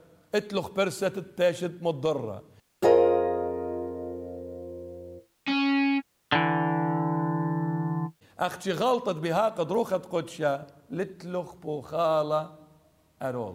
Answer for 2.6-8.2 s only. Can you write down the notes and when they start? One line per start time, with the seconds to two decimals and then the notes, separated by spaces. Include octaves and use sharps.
2.82 F2 F4 G#4 A#4 D#5
5.48 C#4
6.32 D3 E3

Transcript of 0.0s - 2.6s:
اتلخ برسة التاشت مضرة.